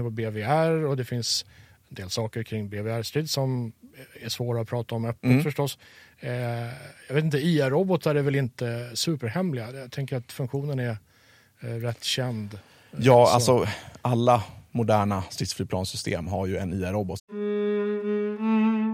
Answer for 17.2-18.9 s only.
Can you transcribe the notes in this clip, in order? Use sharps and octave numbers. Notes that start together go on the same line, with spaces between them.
G#3
G#3
A3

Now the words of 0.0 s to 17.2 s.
in på BVR och det finns en del saker kring BVR-strid som är svåra att prata om öppet mm. förstås. Eh, jag vet inte, IR-robotar är väl inte superhemliga. Jag tänker att funktionen är eh, rätt känd. Ja, så. alltså alla moderna stridsflygplanssystem har ju en IR-robot.